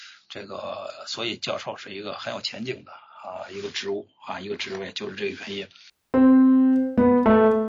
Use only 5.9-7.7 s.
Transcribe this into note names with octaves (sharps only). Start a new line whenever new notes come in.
C4
B3
A3